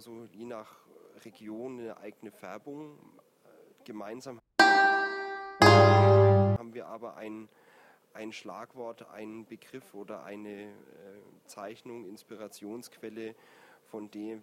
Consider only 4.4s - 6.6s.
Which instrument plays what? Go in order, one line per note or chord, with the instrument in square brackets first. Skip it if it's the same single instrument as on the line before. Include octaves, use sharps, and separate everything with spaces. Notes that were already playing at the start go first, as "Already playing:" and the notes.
[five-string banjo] G4
[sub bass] G#2 [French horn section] G3 [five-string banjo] F4 G#4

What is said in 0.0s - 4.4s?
so je nach Region eine eigene Färbung. Gemeinsam